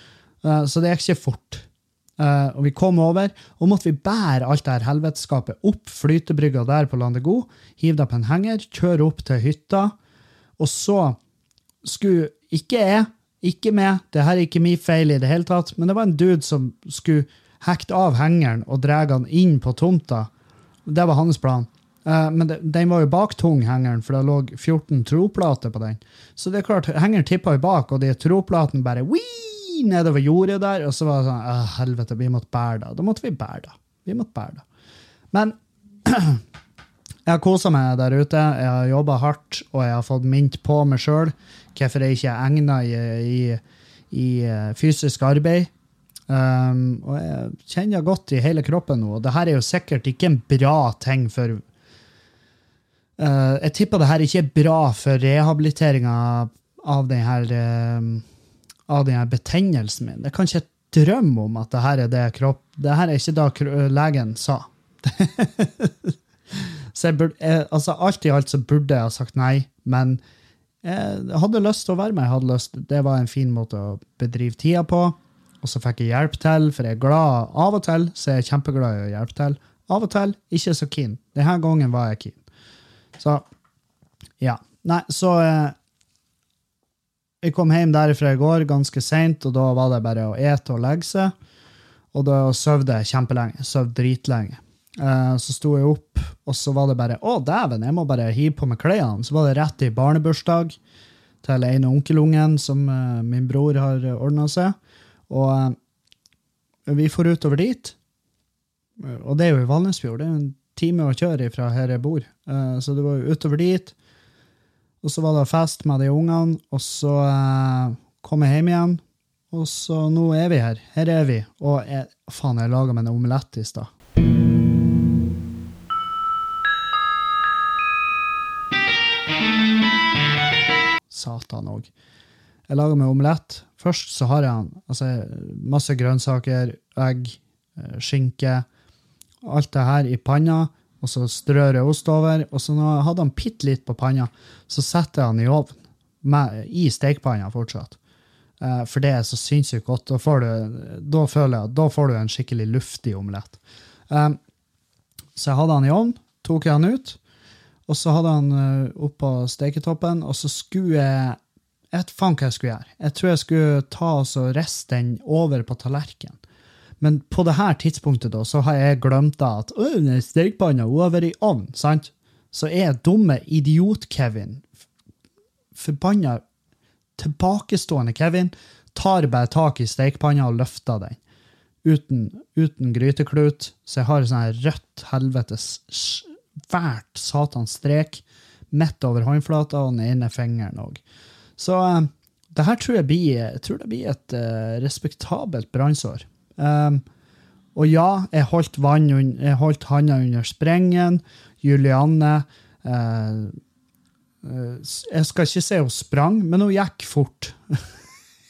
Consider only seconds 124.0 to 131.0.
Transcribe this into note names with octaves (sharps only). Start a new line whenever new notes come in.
F2 A#2 E3
E6
G#6
D#6
G#6
D#7
G4
A#4
D#3
A3
E4
D3
F#5
A#4
E4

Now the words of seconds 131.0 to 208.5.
Satan òg. Jeg laga meg omelett. Først så har jeg altså, masse grønnsaker, egg, skinke. Alt det her i panna. Og så strør jeg ost over. Og så når jeg hadde han bitte litt på panna, så setter jeg han i ovnen. Med, I stekepanna fortsatt. Eh, for det er så sinnssykt godt. Da får du, da føler jeg, da får du en skikkelig luftig omelett. Eh, så jeg hadde han i ovnen, tok jeg han ut, og så hadde han uh, oppå steketoppen, og så skulle jeg Jeg vet faen hva jeg skulle gjøre. Jeg tror jeg skulle ta og riste den over på tallerkenen. Men på det her tidspunktet da, så har jeg glemt da at «Åh, den stekepanna har vært i ovn, sant? Så er dumme idiot-Kevin forbanna tilbakestående Kevin tar bare tak i stekepanna og løfter den. Uten, uten gryteklut. Så jeg har sånn rødt helvetes svært satans strek midt over håndflata og den ene fingeren òg. Så eh, det her tror jeg blir, jeg tror det blir et uh, respektabelt brannsår. Um, og ja, jeg holdt, vann, jeg holdt handa under sprengen. Julianne eh, eh, Jeg skal ikke si hun sprang, men hun gikk fort.